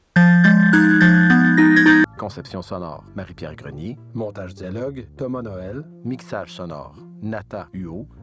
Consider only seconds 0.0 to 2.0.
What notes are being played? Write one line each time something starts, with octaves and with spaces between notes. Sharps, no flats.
F3 G6 A6
G#3 G6 A6
D#4 F#6 G#6
F3 G6 A6
B3 G6 A6
D#4 A#6
G#6 A#6
D#4 G6 A6